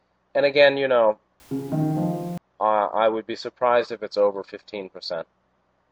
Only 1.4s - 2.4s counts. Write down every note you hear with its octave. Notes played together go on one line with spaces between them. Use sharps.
C#3
D#3
F3